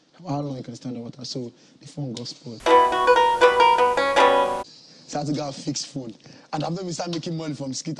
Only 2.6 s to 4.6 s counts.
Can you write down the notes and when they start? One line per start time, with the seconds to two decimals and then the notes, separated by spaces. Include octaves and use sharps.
2.66 B2 G3 B3 E4
2.92 F#4
3.07 B4
3.16 A#4
3.41 B2 G3 B3 B4
3.60 A#4
3.78 B3
3.97 C#4
4.16 B2 G3 B3 C#4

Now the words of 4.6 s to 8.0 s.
So I had to go and fix phone. And I've not even started making money from skit.